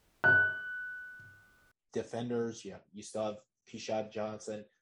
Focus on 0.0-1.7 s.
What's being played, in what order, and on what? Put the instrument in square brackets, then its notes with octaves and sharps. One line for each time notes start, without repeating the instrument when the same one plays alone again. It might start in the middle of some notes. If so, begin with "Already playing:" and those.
[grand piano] F#6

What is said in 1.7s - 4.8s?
defenders. You have, you still have Keshad Johnson.